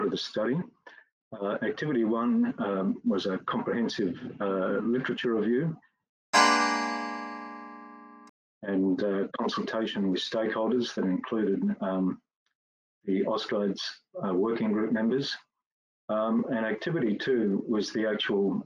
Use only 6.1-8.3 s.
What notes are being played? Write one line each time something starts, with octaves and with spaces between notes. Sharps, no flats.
G#3 A#3 D4 B4 F#5 G5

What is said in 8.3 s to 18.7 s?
and uh, consultation with stakeholders that included um, the Austroads uh, working group members. Um, and activity two was the actual